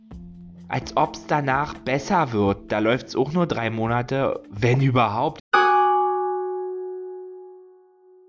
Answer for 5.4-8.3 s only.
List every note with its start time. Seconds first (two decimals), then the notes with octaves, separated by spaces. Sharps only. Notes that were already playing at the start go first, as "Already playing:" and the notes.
5.53 F#4 G#5 D6 D#6 F#6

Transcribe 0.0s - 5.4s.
Als ob es danach besser wird. Da läuft es auch nur drei Monate, wenn überhaupt.